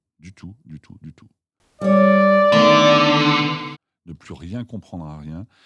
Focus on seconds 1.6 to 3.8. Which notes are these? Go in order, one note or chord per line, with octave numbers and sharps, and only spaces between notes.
G3 C#5 D5
D3 D#3 A3 B3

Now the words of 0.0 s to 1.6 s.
du tout, du tout, du tout